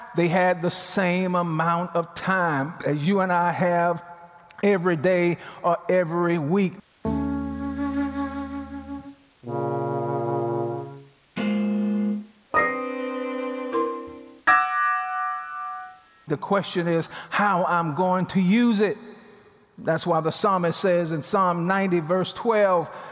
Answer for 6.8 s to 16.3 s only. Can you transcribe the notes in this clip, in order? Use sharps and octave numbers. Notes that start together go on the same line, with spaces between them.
D#2 A3 C#4
A#2 C#3
G#3 A#3 F4 C5
C4 D4 B4 D#6 A#6 C7
E4 A#4 C6
F#5 D6 E6 G#6 A#6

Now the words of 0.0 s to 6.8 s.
they had the same amount of time as you and I have every day or every week.